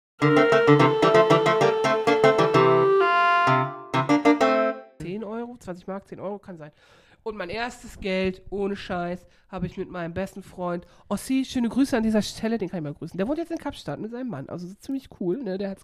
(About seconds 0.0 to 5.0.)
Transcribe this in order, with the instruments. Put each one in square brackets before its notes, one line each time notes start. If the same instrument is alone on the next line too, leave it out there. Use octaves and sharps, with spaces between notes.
[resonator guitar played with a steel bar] D3 [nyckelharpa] A#4
[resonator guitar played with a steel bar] A3 C4
A3 C4
[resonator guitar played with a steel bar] D3 [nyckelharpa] A4
[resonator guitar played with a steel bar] C3 E3
E3 G3
F3 A3
E3 G3
F3 A3
G3 A#3
A3 C4
[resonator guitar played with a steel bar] A#3 D4 [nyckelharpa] A4
[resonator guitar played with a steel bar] A3 C4
E3 G3
[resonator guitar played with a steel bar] C3 E3 [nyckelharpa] G4
[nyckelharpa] F4
[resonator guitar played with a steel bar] C3
C3 E3
A#3 D4
A#3 D4
A3 C4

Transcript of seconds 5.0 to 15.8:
10 Euro, 20 Mark, 10 Euro, kann sein. Und mein erstes Geld, ohne Scheiß, habe ich mit meinem besten Freund, Ossi, schöne Grüße an dieser Stelle, den kann ich mal grüßen. Der wohnt jetzt in Kapstadt mit seinem Mann, also so ziemlich cool, ne, der hat's